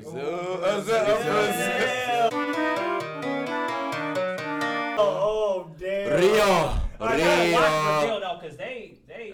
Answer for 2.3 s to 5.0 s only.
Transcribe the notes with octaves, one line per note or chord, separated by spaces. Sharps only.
B3 D4
D4
D#4 E4
G3 F4
D#3
D4
B3 C#4
D4 E4
A#3 C#4
D#3 D4
F#3
D#3 D4
A#3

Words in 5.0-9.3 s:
Oh damn. Rio, I gotta watch Brazil Rio. though, cause they they.